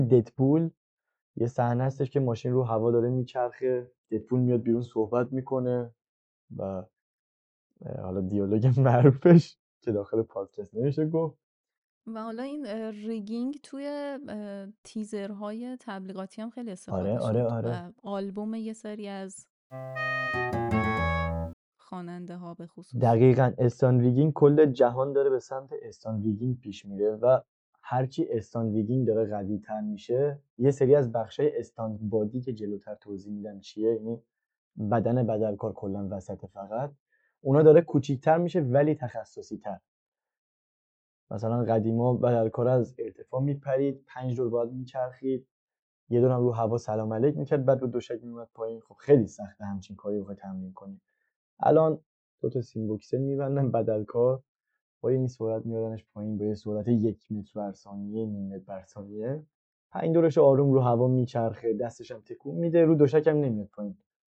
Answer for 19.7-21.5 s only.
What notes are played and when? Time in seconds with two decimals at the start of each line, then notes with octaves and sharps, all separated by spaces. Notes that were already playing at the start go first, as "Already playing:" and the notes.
Already playing: C3
19.96 D#5
20.34 B2
20.53 A#2
20.71 A2 C#5
20.84 A2
20.97 E2